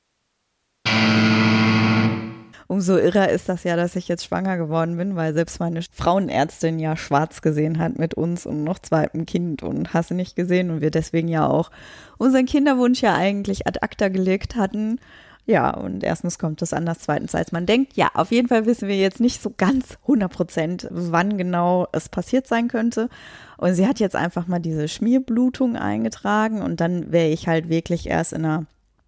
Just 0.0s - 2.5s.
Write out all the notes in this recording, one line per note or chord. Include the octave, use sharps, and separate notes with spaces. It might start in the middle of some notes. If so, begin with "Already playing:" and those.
B1 A2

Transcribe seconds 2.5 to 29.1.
Umso irrer ist das ja, dass ich jetzt schwanger geworden bin, weil selbst meine Frauenärztin ja schwarz gesehen hat mit uns und noch zweitem Kind und hast nicht gesehen und wir deswegen ja auch unseren Kinderwunsch ja eigentlich ad acta gelegt hatten. Ja, und erstens kommt es anders, zweitens als man denkt. Ja, auf jeden Fall wissen wir jetzt nicht so ganz 100 Prozent, wann genau es passiert sein könnte. Und sie hat jetzt einfach mal diese Schmierblutung eingetragen und dann wäre ich halt wirklich erst in der